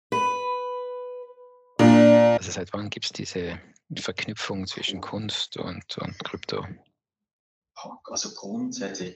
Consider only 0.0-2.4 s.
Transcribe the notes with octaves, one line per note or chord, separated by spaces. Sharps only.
B4
A#2 D4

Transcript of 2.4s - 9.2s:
Also seit wann gibt es diese Verknüpfung zwischen Kunst und, und Krypto? Also grundsätzlich